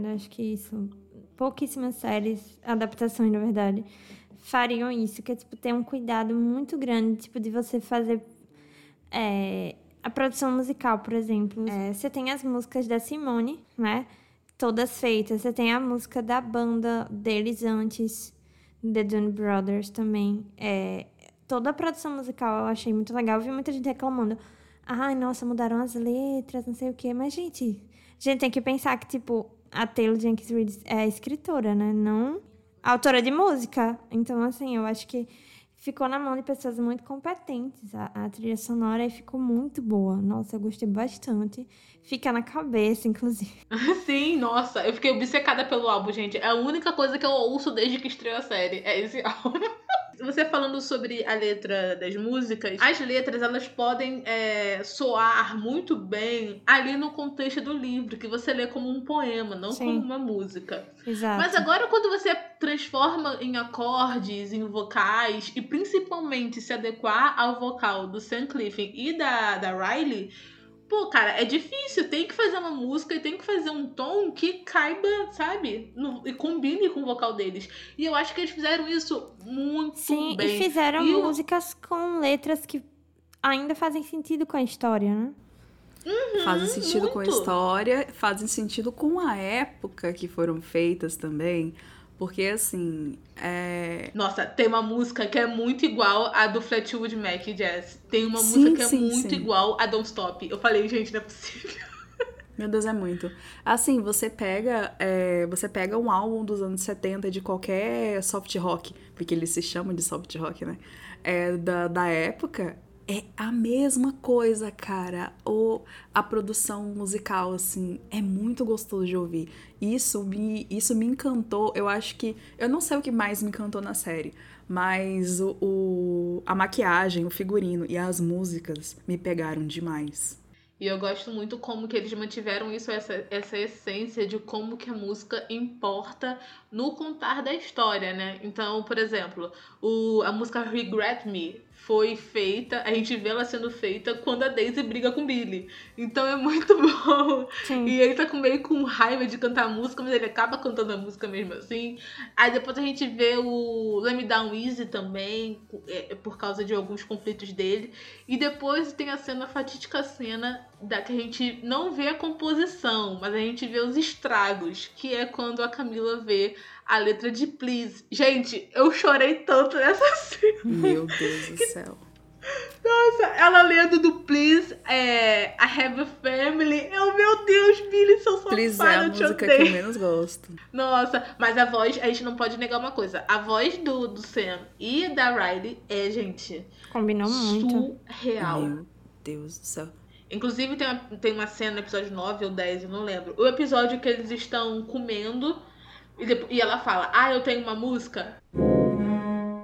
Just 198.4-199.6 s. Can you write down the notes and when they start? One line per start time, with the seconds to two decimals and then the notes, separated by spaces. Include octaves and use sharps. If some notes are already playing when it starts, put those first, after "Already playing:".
198.54 D2 C3 F3 G#3 B3 D#4
198.95 G#3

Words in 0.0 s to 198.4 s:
Eu acho que isso. Pouquíssimas séries, adaptações, na verdade, fariam isso. Que é, tipo, ter um cuidado muito grande, tipo, de você fazer. é, a produção musical, por exemplo. É, você tem as músicas da Simone, né? Todas feitas. Você tem a música da banda deles antes, The Dune Brothers também. É, toda a produção musical eu achei muito legal. Eu vi muita gente reclamando. Ai, nossa, mudaram as letras, não sei o quê. Mas, gente, a gente tem que pensar que, tipo, a Taylor Jenkins Reid é escritora, né? Não autora de música. Então, assim, eu acho que ficou na mão de pessoas muito competentes. A, a trilha sonora ficou muito boa. Nossa, eu gostei bastante. Fica na cabeça, inclusive. Sim, nossa, eu fiquei obcecada pelo álbum, gente. É a única coisa que eu ouço desde que estreou a série. É esse álbum. Você falando sobre a letra das músicas, as letras elas podem é, soar muito bem ali no contexto do livro, que você lê como um poema, não Sim. como uma música. Exato. Mas agora, quando você transforma em acordes, em vocais, e principalmente se adequar ao vocal do Sam Clifton e da, da Riley, pô, cara, é difícil. Tem que fazer uma música e tem que fazer um tom que caiba, sabe? No- e combine com o vocal deles. E eu acho que eles fizeram isso muito Sim, bem. e fizeram E músicas com letras que ainda fazem sentido com a história, né? fazem sentido com a muito. história, fazem sentido com a época que foram feitas também. Porque, assim, é... Nossa, tem uma música que é muito igual a do Fleetwood Mac Jazz. Tem uma Sim, música que é sim, muito sim. igual a Don't Stop. Eu falei, gente, não é possível. Meu Deus, é muito. Assim, você pega, é, você pega um álbum dos anos 70 de qualquer soft rock, porque eles se chamam de soft rock, né? É, da, da época, é a mesma coisa, cara. O, a produção musical, assim, é muito gostoso de ouvir. Isso me, isso me encantou. Eu acho que. Eu não sei o que mais me encantou na série, mas o, o- a maquiagem, o figurino e as músicas me pegaram demais. E eu gosto muito como que eles mantiveram isso, essa, essa essência de como que a música importa no contar da história, né? Então, por exemplo, o, a música Regret Me foi feita, a gente vê ela sendo feita quando a Daisy briga com o Billy. Então é muito bom. Sim. E ele tá com meio com raiva de cantar a música, mas ele acaba cantando a música mesmo assim. Aí depois a gente vê o Let Me Down Easy também, é, por causa de alguns conflitos dele. E depois tem a cena, a fatídica cena da que a gente não vê a composição, mas a gente vê os estragos, que é quando a Camila vê a letra de Please. Gente, eu chorei tanto nessa cena. Meu Deus do céu. Nossa, ela lendo do Please, é, I have a family. Eu, meu Deus, Billy, seu safado, Please é a música que eu menos gosto. Nossa, mas a voz, a gente não pode negar uma coisa. A voz do, do Sam e da Riley é, gente, Combinou muito. surreal. Meu Deus do céu. Inclusive, tem uma, tem uma cena no episódio 9 ou 10, eu não lembro. O episódio que eles estão comendo e, depo- e ela fala, ah, eu tenho uma música.